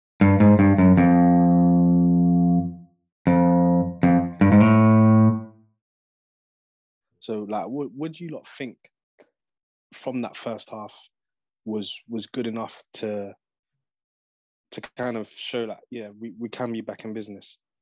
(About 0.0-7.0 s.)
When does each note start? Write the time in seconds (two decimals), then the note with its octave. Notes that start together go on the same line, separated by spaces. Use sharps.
0.21 G2
0.40 G#2
0.59 G2
0.78 F#2
0.97 F2
3.27 F2
4.03 F2
4.41 G2
4.52 G#2
4.61 A2